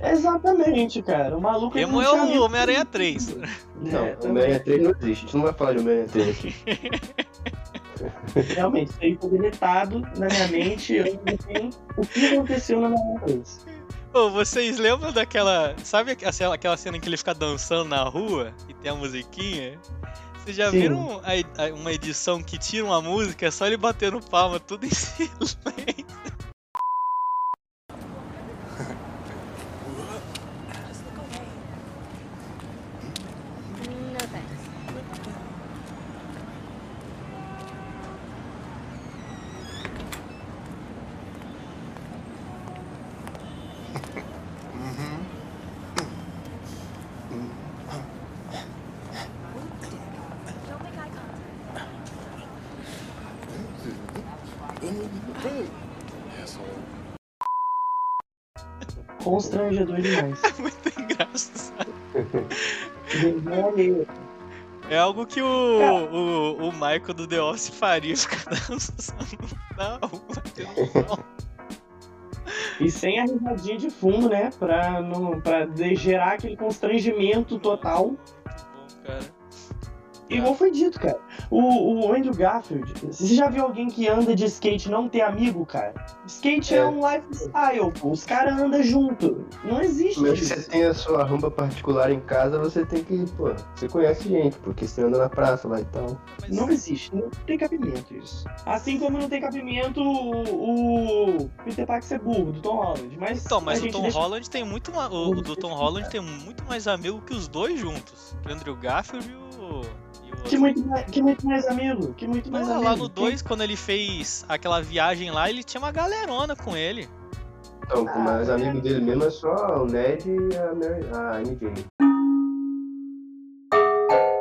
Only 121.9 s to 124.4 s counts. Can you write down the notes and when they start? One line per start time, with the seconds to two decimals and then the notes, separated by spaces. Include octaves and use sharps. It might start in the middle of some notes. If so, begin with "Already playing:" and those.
122.00 C#4 E4 D#6
123.72 G#4 E5 F#5 G5 D#6 E6
124.09 B4 C5 D#5 F#5 G5 A5